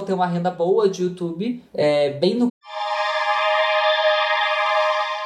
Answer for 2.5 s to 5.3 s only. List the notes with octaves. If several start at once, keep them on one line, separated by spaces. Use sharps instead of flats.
D#5 G#5 A#5 C6 D6 A6